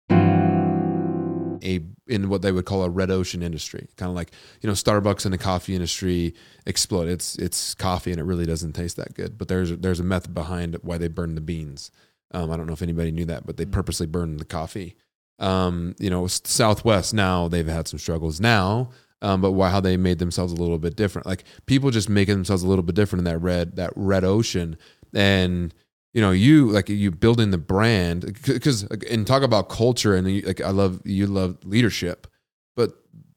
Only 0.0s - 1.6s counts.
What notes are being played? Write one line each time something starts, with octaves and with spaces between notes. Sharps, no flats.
G2 E3 F3 C4 F4 F#4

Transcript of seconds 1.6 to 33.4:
a in what they would call a red ocean industry. Kind of like you know, Starbucks in the coffee industry explode. It's it's coffee and it really doesn't taste that good. But there's there's a method behind why they burn the beans. Um, I don't know if anybody knew that, but they purposely burn the coffee. Um, you know, Southwest now they've had some struggles now. Um, but why how they made themselves a little bit different. Like people just making themselves a little bit different in that red that red ocean. And you know, you like you building the brand because and talk about culture and you, like I love you love leadership, but